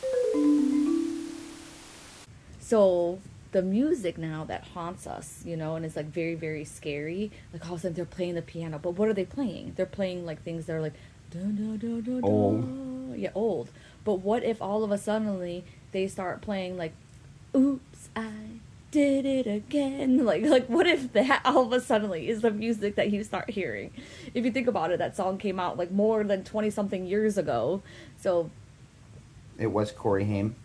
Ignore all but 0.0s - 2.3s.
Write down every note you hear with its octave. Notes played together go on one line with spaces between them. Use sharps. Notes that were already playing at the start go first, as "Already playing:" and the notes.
C5
B4
A4
D4
D4
C4
D4
E4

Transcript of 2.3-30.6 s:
So the music now that haunts us, you know, and it's like very, very scary. Like all of a sudden they're playing the piano, but what are they playing? They're playing like things that are like dun, dun, dun, dun. Old. Yeah, old. But what if all of a suddenly they start playing like Oops, I did it again. Like like what if that all of a suddenly is the music that you start hearing? If you think about it, that song came out like more than twenty something years ago. So It was Corey Haim.